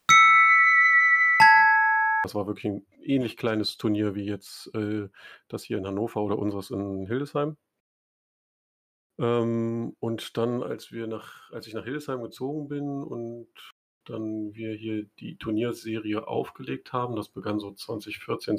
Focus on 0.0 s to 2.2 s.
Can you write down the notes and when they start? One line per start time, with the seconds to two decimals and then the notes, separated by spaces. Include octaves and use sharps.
0.09 E6 B6 C#7
1.40 A5 G#6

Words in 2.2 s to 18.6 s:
es war wirklich ein ähnlich kleines Turnier wie jetzt äh, das hier in Hannover oder unseres in Hildesheim. Ähm, und dann, als wir nach, als ich nach Hildesheim gezogen bin und dann wir hier die Turnierserie aufgelegt haben, das begann so 2014,